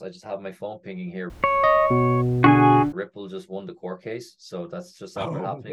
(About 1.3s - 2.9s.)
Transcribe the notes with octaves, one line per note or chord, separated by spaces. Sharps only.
C#5
D#5
B2
D3 F#4 G#4 G#5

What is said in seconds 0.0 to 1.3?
I just have my phone pinging here.